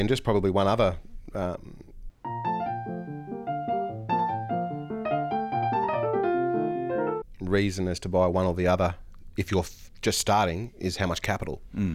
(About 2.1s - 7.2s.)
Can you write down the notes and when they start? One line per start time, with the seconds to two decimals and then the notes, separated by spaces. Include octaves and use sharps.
2.25 A#2 A#5
2.45 F3 A3 A5
2.60 F5
2.66 A#2 G5
2.86 F3 A3
3.07 D3
3.27 G3 A#3
3.47 D3 F5
3.67 G3 A#3 F5
3.89 A2
4.09 F3 A5
4.12 A#3
4.19 A5
4.29 A2 G5
4.49 F3 A#3 F5
4.70 D3
4.90 A3
5.05 D#5
5.11 D3 F5
5.31 A3 G5
5.52 A#2 G5
5.62 G5
5.72 G3 A#3 A5
5.83 A#5
5.88 D#5
5.93 A#2 D5
6.03 A4
6.13 G3 A#3 G4
6.23 F4
6.34 C3
6.54 D#3 A3
6.75 C3
6.89 C5
6.95 D#3 A3 A#4
7.07 A4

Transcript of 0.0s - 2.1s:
And just probably one other um,